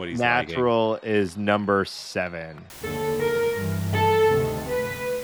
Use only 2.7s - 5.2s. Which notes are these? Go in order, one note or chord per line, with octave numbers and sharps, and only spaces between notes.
D#2 D3 A4
A#4
G2 E3
A4
D2 C3 D#3
B4